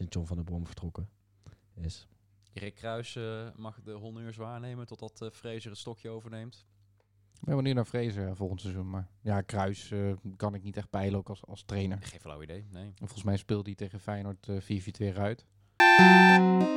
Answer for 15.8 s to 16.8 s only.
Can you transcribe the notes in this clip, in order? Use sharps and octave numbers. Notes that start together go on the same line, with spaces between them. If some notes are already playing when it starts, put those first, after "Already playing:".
Already playing: F4 G5 A5
F#3
C4
D#4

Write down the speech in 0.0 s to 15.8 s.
Sinds John van der Brom vertrokken is. Rick Kruis eh, mag de honneurs waarnemen totdat eh Fraser het stokje overneemt. Ik ben benieuwd naar Vrezen volgend seizoen. Maar ja, Kruis eh, kan ik niet echt peilen ook als, als trainer. Geen flauw idee, nee. En volgens mij speelt hij tegen Feyenoord eh 4-4-2 uit.